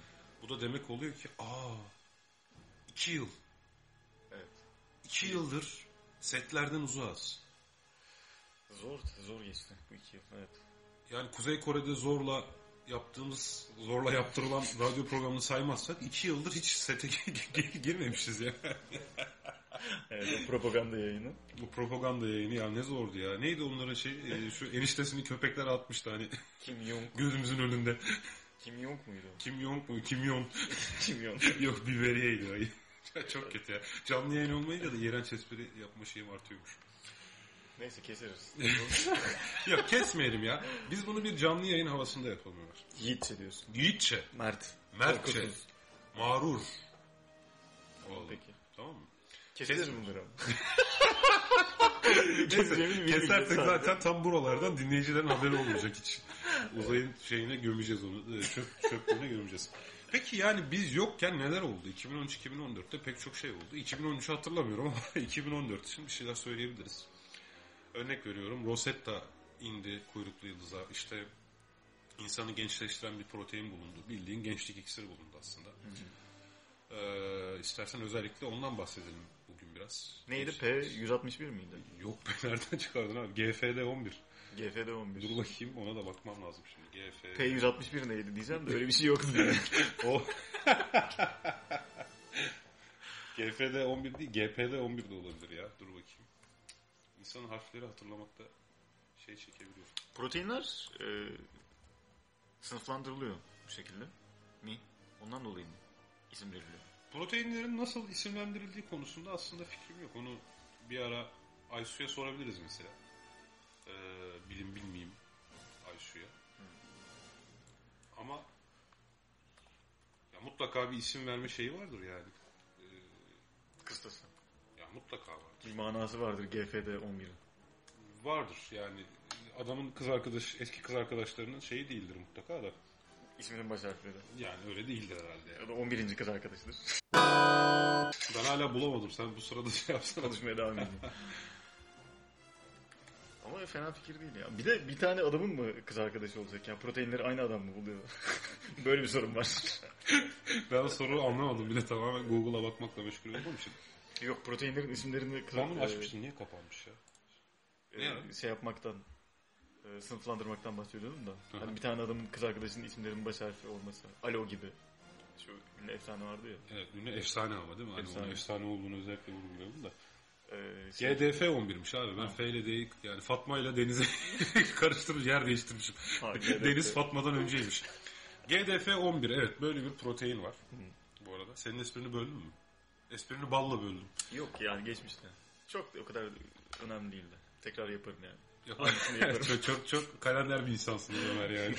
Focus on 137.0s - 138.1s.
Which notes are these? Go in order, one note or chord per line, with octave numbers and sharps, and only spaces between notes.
F2 D3 E4 B4 D#6 F#6 G6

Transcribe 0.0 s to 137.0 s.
Bu da demek oluyor ki aa iki yıl. Evet. iki yıldır setlerden uzağız. Zor, zor geçti bu iki yıl. Evet. Yani Kuzey Kore'de zorla yaptığımız, zorla yaptırılan radyo programını saymazsak iki yıldır hiç sete girmemişiz ya. Evet o propaganda yayını. Bu propaganda yayını ya ne zordu ya. Neydi onların şey, e, şu eniştesini köpekler atmıştı hani Kim Jong, gözümüzün önünde. Kim Jong muydu? Kim Jong mu? Kim Jong. Kim Jong. Yok biberiyeydi. Çok kötü ya. Canlı yayın olmayınca da iğrenç espri yapma şeyim artıyormuş. Neyse keseriz. Yok kesmeyelim ya. Biz bunu bir canlı yayın havasında yapalım Ömer. Yiğitçe diyorsun. Yiğitçe, Mert. mertçe, Korkusuz. mağrur. Oğlum. Peki. Tamam mı? Keseriz bunları. Neyse, kesersek zaten tam buralardan dinleyicilerin haberi olmayacak hiç. Uzayın şeyine gömeceğiz onu. e, Çöp, çöplüğüne gömeceğiz. Peki yani biz yokken neler oldu? 2013-2014'te pek çok şey oldu. 2013'ü hatırlamıyorum ama 2014 için bir şeyler söyleyebiliriz. Örnek veriyorum Rosetta indi kuyruklu yıldıza. İşte insanı gençleştiren bir protein bulundu. Bildiğin gençlik iksiri bulundu aslında. Ee, istersen özellikle ondan bahsedelim bugün biraz. Neydi? P161 miydi? Yok be nereden çıkardın abi? GFD 11. GFD 11. Dur bakayım ona da bakmam lazım şimdi. GFD. P161 neydi diyeceğim de öyle bir şey yok o. GFD 11 değil, GPD 11 de olabilir ya. Dur bakayım. İnsanın harfleri hatırlamakta şey çekebiliyor. Proteinler e, sınıflandırılıyor bu şekilde. Mi? Ondan dolayı mı? İsim veriliyor. Proteinlerin nasıl isimlendirildiği konusunda aslında fikrim yok. Onu bir ara Aysu'ya sorabiliriz mesela. Ee, bilim bilmeyeyim Aysu'ya. Ama ya mutlaka bir isim verme şeyi vardır yani. Kıstası. Mutlaka var. Bir manası vardır GFD 11'in. Vardır yani adamın kız arkadaş, eski kız arkadaşlarının şeyi değildir mutlaka da. İsminin baş harfleri. Yani öyle değildir herhalde. Yani. Ya da 11. kız arkadaşıdır.